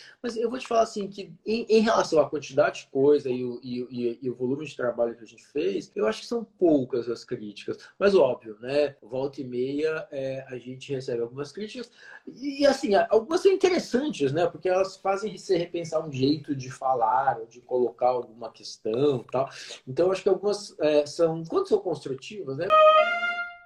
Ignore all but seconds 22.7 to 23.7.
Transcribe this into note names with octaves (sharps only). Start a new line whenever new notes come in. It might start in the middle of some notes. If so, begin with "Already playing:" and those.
Already playing: D#5
F5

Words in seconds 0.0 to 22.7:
Mas eu vou te falar assim que em, em relação à quantidade de coisa e o, e, e o, volume de trabalho que a gente fez, eu acho que são poucas as críticas. Mas óbvio, né? Volta e meia é, a gente recebe algumas críticas e assim algumas são interessantes, né? Porque elas fazem você repensar um jeito de falar ou de colocar alguma questão, tal. Então acho que algumas é, são, quando são construtivas, né?